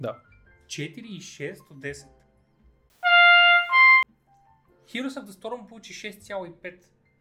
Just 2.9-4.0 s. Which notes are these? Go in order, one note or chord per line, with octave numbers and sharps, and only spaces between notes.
F5
C6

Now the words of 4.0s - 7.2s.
Heroes of the Storm получи 6,5